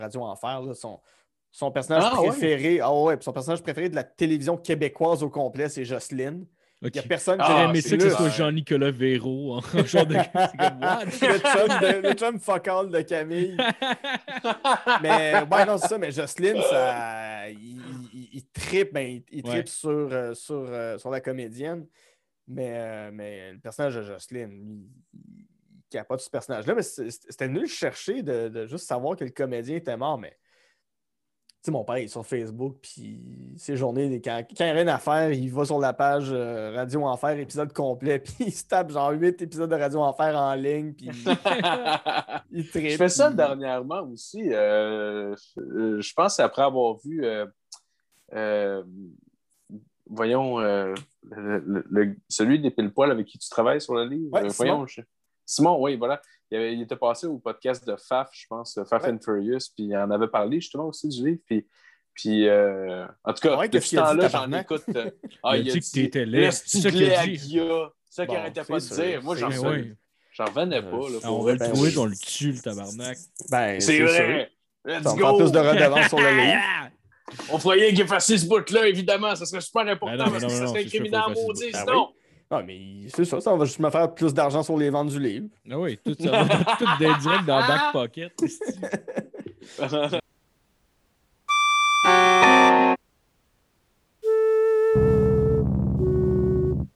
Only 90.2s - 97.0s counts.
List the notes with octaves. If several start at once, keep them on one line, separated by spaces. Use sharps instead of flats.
D6
F#3 G4
C4 A#4 D#5 A5
A4
D#1 C2
F#4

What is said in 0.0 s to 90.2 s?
Radio Enfer, là, son, son personnage Ah, préféré, ah ouais, puis son personnage préféré de la télévision québécoise au complet, c'est Jocelyne. Il n'y a personne Ah, qui aimé c'est ça que ce soit. Jean-Nicolas Véro en genre de. Le chum, focal de Camille. Mais ouais, non, c'est ça, mais Jocelyne, ça, il, il, il trippe, ben, il, il sur, euh, sur, euh, sur la comédienne. Mais, euh, mais le personnage de Jocelyne, il, il, il capote ce personnage-là. Mais c'était nul chercher de, de juste savoir que le comédien était mort. Mais tu sais, mon père il est sur Facebook, puis ses journées, quand, quand il n'y a rien à faire, il va sur la page euh, Radio Enfer, épisode complet, puis il se tape genre 8 épisodes de Radio Enfer en ligne, puis il trippe. Je fais ça dernièrement aussi. euh, je pense après avoir vu euh, voyons, euh, le- celui des pile-poils avec qui tu travailles sur le livre. Ouais, Euh, Simon. voyons, je- Simon, oui, voilà. Il, avait- il était passé au podcast de Faf, je pense, Faf Ouais. and Furious, puis il en avait parlé justement aussi du livre. Puis, puis euh, en tout cas, Ouais, depuis ce temps-là, j'en écoute. euh, Il a dit que t'étais laid. Le C'est ça qu'il ça qu'il Bon, arrêtait c'est pas de dire. Moi, j'en ouais. j'en revenais pas. Là, Ah, Ah, pour on va le trouver, on le tue, le tabarnak. Ben, C'est vrai. Ça Let's go. plus de redevances sur le livre. On croyait qu'il effaçait ce bout-là, évidemment. Ça serait super important Ben non, parce non, que ça serait criminel effacer maudit. bout. Sinon, Ah, mais c'est ça, ça on va juste me faire plus d'argent sur les ventes du livre. Ah oui, tout ça va tout direct dans le back pocket.